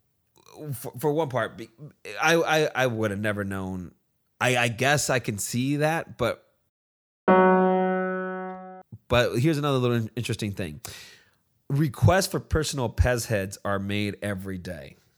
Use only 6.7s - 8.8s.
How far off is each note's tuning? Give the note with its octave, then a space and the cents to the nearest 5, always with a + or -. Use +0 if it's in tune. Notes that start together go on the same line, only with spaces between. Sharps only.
F#3 +5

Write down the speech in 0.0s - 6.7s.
For, for one part, I I, I would have never known. I, I guess I can see that, but